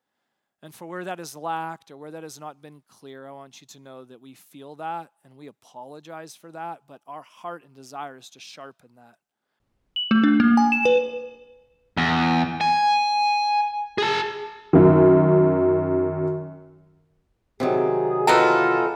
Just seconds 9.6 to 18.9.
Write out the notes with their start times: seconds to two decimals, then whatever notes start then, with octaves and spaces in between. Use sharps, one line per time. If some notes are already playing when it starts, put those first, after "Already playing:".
9.96 F#7
10.11 A3
10.24 D4
10.40 A#3
10.57 G#5
10.72 E7
10.85 B4
11.97 E2
12.61 G#5
13.98 G#4 A5
14.73 F#2 D#3
17.60 C3 D#3 F#3 G#4
18.27 E3 B3 D#4 F4 A4 A#5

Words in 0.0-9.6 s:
And for where that is lacked or where that has not been clear, I want you to know that we feel that and we apologize for that, but our heart and desire is to sharpen that.